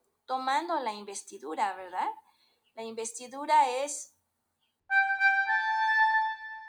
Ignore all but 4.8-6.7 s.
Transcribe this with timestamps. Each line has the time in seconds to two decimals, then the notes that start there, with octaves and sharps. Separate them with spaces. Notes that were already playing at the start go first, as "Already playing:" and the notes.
4.91 G5
5.20 G5
5.48 A5